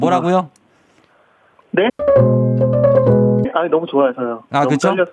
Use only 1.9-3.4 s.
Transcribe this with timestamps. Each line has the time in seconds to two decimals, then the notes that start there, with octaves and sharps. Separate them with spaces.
1.99 D5
2.08 C#5
2.16 B2 G#3 C5
2.61 C5
2.73 D5
2.84 C#5
2.95 C5
3.06 B2 G#3 B4